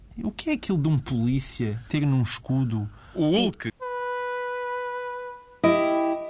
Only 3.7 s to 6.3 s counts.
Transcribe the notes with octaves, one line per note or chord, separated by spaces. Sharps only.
B4
E4 G4 D#5